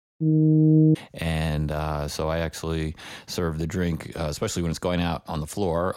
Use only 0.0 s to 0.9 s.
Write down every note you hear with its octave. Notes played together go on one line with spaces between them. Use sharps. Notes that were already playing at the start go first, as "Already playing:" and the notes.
D#3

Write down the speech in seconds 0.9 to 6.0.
and uh, so I actually serve the drink, uh, especially when it's going out on the floor.